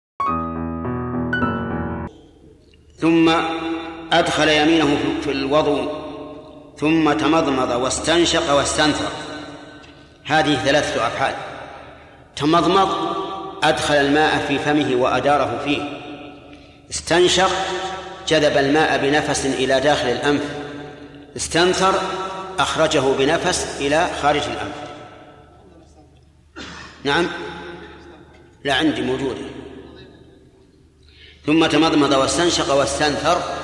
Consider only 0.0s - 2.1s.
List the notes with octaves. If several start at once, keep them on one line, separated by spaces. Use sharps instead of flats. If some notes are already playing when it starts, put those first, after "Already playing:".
C#6
E2 D#6
E2
B2
E2
F#6
F#1 E6
E2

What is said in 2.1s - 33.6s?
ثم أدخل يمينه في الوضوء ثم تمضمض واستنشق واستنثر. هذه ثلاثة أفعال. تمضمض أدخل الماء في فمه وأداره فيه. استنشق جذب الماء بنفس إلى داخل الأنف. استنثر أخرجه بنفس إلى خارج الأنف نعم. لا عندي موجودة ثم تمضمض واستنشق واستنثر